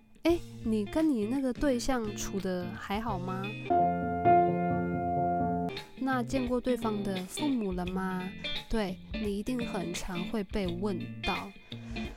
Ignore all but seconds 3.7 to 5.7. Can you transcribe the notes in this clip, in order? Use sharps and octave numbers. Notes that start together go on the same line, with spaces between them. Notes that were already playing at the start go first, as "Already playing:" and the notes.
Already playing: F2 F4 F5
F3
F2
F2 F4 F5
F3
F2
F2
F3
F2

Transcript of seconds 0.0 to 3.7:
哎，你跟你那个对象处的还好吗？